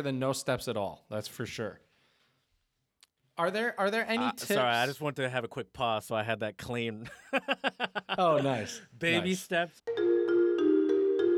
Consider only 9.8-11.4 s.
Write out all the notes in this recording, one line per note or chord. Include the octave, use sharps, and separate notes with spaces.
A#4
F4 G#4
F4 G#4
D#4 G4
G4 A#4
F4 G#4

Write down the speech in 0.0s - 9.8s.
than no steps at all. That's for sure. Are there are there any Uh, tips? sorry, I just wanted to have a quick pause, so I had that clean. oh, nice. Baby Nice. steps